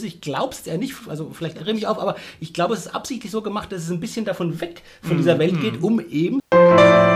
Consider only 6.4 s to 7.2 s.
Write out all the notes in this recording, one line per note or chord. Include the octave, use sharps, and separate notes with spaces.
F3 C5
A2
D5
A2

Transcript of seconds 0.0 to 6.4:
Ich glaube es ja nicht, also vielleicht ich mich auf, aber ich glaube, es ist absichtlich so gemacht, dass es ein bisschen davon weg von dieser Welt geht, um eben